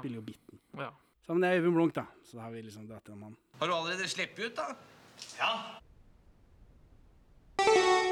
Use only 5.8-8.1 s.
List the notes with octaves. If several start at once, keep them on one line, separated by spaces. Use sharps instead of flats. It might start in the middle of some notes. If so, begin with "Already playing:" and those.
G4
A4
F#4